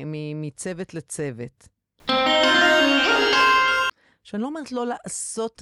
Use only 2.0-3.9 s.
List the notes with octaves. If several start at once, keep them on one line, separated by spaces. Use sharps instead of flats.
C4
D#4 G7
F4 G6 G7
F4
D#4 F6 F7
C#4
G6 G7
C4
A#4 F6 F7
G#4
C5 F6 F7
F6 F7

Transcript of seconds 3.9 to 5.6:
עכשיו, אני לא אומרת לא לעשות